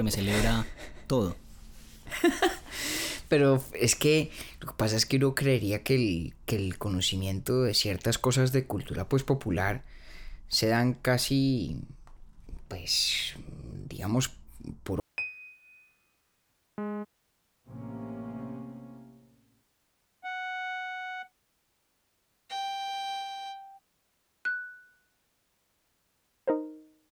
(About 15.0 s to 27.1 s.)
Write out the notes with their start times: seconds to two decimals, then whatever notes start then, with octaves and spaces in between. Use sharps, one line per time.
15.18 D#7
16.78 G#3
17.67 A1 C3 A#3 C#4
20.24 F#5
22.50 G5
24.45 F#6
26.47 D#4 A#4 C5